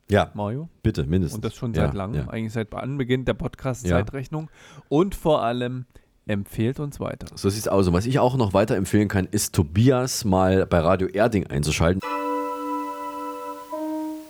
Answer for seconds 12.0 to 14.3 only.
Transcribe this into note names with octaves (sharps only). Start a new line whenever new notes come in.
D4 B4 B5 E6
D#4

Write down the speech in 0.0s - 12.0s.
Ja. Mario. Bitte, mindestens. Und das schon Ja, seit langem, ja. eigentlich seit Anbeginn der Ja. Podcast-Zeitrechnung. Und vor allem empfehlt uns weiter. So sieht's aus. Und was ich auch noch weiter empfehlen kann, ist Tobias mal bei Radio Erding einzuschalten.